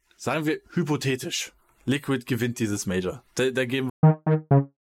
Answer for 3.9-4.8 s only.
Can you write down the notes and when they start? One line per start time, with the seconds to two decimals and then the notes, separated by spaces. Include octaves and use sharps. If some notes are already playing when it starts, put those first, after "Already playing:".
4.03 D#3
4.26 D#3
4.51 C#3